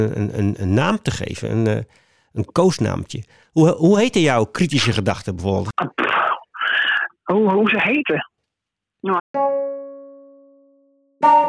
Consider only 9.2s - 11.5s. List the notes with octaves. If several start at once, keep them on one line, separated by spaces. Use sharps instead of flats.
C#4
D4 A#5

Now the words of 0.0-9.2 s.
een, een, een naam te geven, een, uh, een koosnaamtje. Hoe, hoe heette jouw kritische gedachten bijvoorbeeld? Hoe, hoe ze heten? Nou,